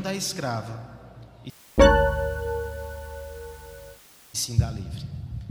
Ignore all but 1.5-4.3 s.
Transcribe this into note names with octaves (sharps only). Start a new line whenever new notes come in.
G#1 D2 A#4 C#5 A5 F#6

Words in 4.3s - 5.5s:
sim da livre.